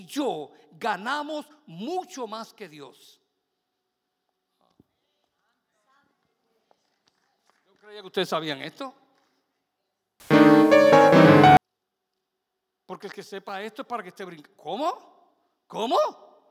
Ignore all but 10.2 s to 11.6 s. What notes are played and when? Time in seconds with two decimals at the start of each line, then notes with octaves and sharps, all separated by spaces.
10.30 D#3 A3 D4 D#4
10.71 C#5 D5
10.92 D#3 C4 A#4 C#5 G#5
11.12 E3 G3 C4 D#4
11.24 G#2 D3
11.43 D2 F#5 C#7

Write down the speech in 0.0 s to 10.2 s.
yo ganamos mucho más que Dios. Yo creía que ustedes sabían esto.